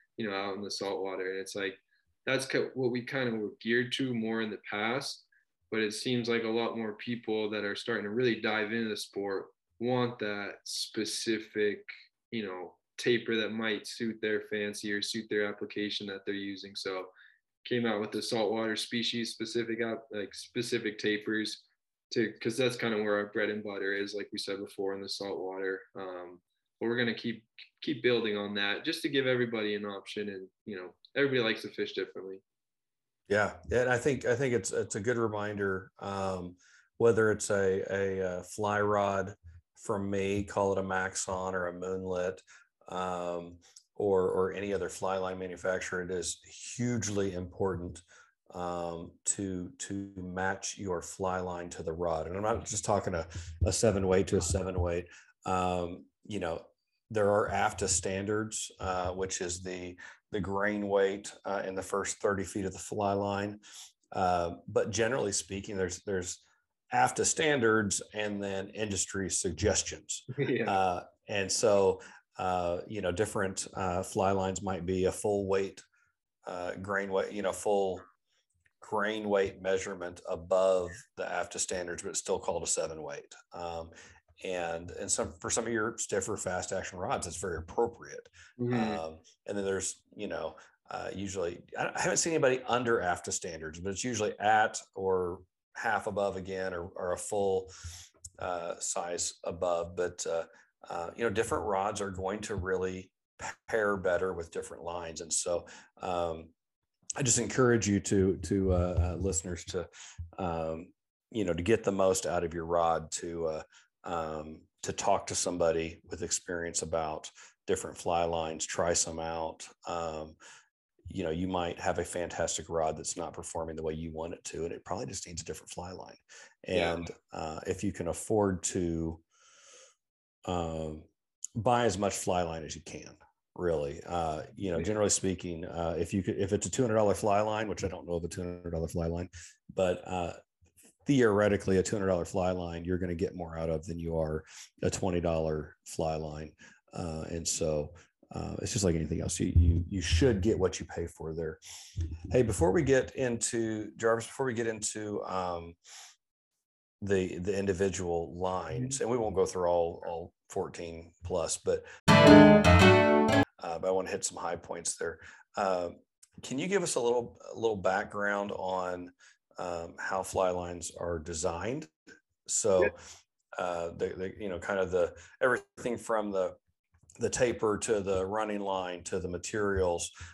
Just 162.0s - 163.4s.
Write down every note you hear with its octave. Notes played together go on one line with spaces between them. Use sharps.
D3 E3 A3
D#2 G#3 D4
F2 D#4
A3 D4 F#4
C4 C#4